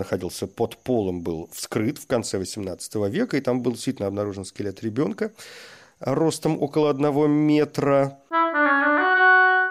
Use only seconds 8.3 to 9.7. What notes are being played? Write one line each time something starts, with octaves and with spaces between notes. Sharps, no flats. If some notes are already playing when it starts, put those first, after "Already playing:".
E4
D4
C#4
D4
F#4
F#4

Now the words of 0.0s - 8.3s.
находился под полом, был вскрыт в конце XVIII века, и там был действительно обнаружен скелет ребенка ростом около одного метра,